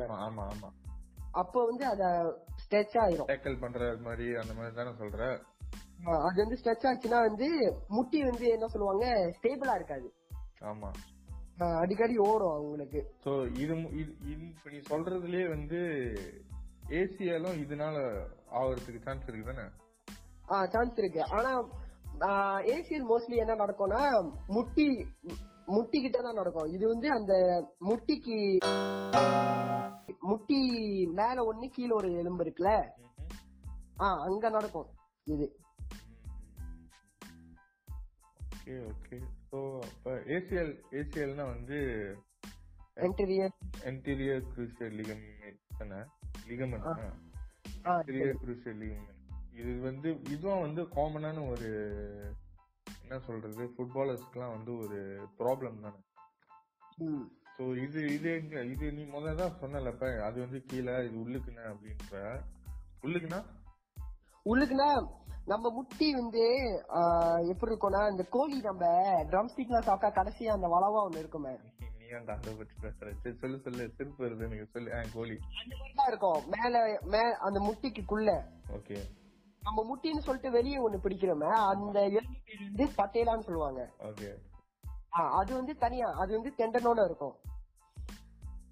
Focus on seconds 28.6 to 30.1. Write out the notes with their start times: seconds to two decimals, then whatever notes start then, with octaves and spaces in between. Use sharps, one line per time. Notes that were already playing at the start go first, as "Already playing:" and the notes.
28.62 G2 E4 C#6
29.13 B2 G3 C4 C#5 F5 G#5 D#6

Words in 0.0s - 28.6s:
ஆமா ஆமா ஆமா. அப்ப வந்து அத ஸ்ட்ரெச் ஆயிரும். டேக்கல் பண்ற மாதிரி அந்த மாதிரி தானே சொல்ற? அது வந்து ஸ்ட்ரெச் ஆச்சுன்னா வந்து முட்டி வந்து என்ன சொல்லுவாங்க ஸ்டேபிளா இருக்காது. ஆமா. அடிக்கடி ஓடும் அவங்களுக்கு. சோ இது இப்ப நீ சொல்றதுலயே வந்து ஏசியாலும் இதனால ஆவறதுக்கு சான்ஸ் இருக்கு தானே ஆ சான்ஸ் இருக்கு. ஆனா ஏசியல் மோஸ்ட்லி என்ன நடக்கும்னா முட்டி முட்டி கிட்ட தான் நடக்கும். இது வந்து அந்த முட்டிக்கு